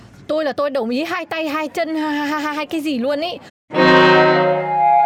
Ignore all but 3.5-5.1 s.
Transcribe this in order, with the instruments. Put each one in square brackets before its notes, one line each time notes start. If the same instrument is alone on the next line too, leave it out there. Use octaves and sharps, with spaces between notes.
[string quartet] D#3 F#3 C4 D#4 [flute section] C5 D#5
[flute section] D#5 F#5
C#5 F5
F5 G#5